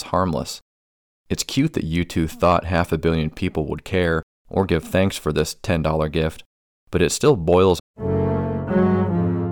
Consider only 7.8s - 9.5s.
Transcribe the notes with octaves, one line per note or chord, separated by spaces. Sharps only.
F#1 A3 A#3
G2 F#3 G#3
F2 G#2 F3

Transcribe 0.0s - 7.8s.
harmless. It's cute that U2 thought half a billion people would care or give thanks for this $10 gift, but it still boils